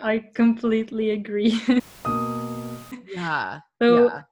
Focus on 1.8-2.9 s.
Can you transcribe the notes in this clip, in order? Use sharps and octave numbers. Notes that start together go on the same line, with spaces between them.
B2 A#3 D#6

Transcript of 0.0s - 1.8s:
i completely agree.